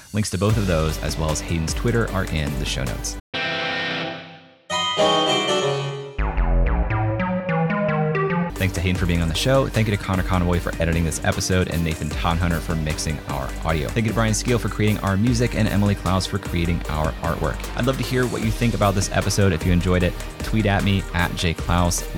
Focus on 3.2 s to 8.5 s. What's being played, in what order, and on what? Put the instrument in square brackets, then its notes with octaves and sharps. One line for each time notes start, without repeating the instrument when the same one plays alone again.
[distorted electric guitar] E3 C4
[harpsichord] D#5 F#5 B5 C6
E3 G#3 C4 C#4 D#4 C#5
E4 F#4 C5 D6
D4 F#4 A4 D5
C#3
[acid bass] G#1
F1
A#1
A2
F#3
E3
G#3
D#3
G4
F3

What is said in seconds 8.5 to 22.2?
Thanks to Hayden for being on the show. Thank you to Connor Conaboy for editing this episode and Nathan Todhunter for mixing our audio. Thank you to Brian Skeel for creating our music and Emily Clouse for creating our artwork. I'd love to hear what you think about this episode. If you enjoyed it, tweet at me at jayclouse.